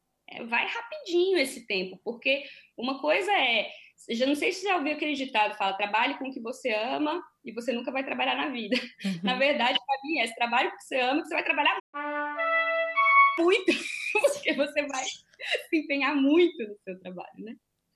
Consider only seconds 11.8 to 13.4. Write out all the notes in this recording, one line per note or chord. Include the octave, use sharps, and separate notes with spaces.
D4
E5
C#6